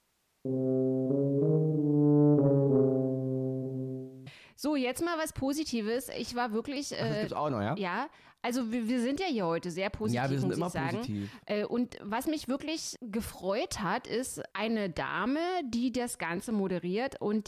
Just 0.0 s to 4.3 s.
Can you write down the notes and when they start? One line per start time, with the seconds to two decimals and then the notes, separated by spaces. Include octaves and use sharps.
0.45 C3
1.09 C#3
1.41 D#3
1.74 D3
2.38 C#3
2.70 C3
3.66 C3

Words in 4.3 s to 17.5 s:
So, jetzt mal was Positives. Ich war wirklich. Äh, das gibt's auch noch, ja? Ja, also wir, wir sind ja hier heute sehr positiv, Ja, wir sind muss immer positiv. Äh, und was mich wirklich gefreut hat, ist eine Dame, die das Ganze moderiert und